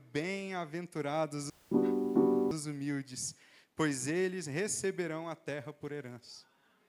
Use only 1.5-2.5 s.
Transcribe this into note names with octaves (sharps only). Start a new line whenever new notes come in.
G3 B3 D4 F#4
G3 B3 D4 F#4